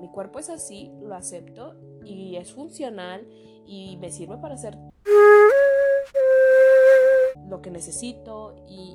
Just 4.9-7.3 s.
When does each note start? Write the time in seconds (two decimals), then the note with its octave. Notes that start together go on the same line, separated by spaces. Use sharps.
5.07 G#4
5.50 C#5
6.15 C#5
6.20 C5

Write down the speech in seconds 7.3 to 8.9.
lo que necesito y,